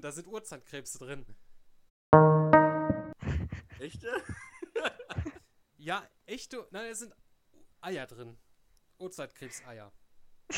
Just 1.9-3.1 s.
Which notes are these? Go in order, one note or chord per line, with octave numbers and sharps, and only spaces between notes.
D#3
D#4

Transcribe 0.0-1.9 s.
Da sind Urzeitkrebse drin.